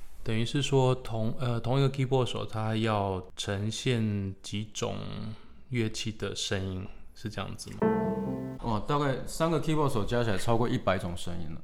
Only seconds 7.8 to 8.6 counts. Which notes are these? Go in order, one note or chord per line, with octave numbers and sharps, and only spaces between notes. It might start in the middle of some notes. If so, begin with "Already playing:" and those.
C2 A3
C2
C3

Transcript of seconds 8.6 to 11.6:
哦，大概三个 keyboard 手加起来超过一百种声音了。